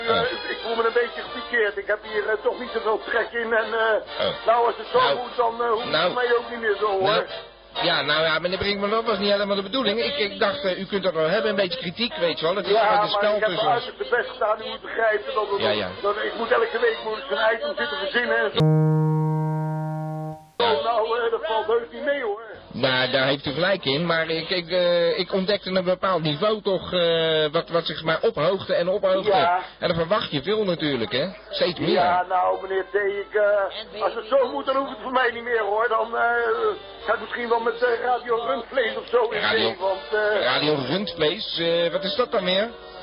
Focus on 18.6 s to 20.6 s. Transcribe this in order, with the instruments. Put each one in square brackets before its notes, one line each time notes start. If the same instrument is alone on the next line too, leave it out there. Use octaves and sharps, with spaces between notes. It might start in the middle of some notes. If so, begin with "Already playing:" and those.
Already playing: [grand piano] D#3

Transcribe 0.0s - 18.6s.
U, Oh. ik- ik voel me een beetje gepikeerd. Ik heb hier toch niet zoveel trek in. En Oh. nou, als het zo Nou. moet, dan eh hoeft Nou. het mij ook niet meer zo hoor. Ja, nou ja, meneer Brinkman, dat was niet helemaal de bedoeling. Ik, ik dacht, eh, u kunt dat wel hebben, een beetje kritiek, weet je wel. Het is Ja, een maar spel ik heb tussen mijn ons. uiterste best gedaan. U moet begrijpen dat, het, Ja, ja. dat ik moet elke week moet ik item zitten verzinnen en zo.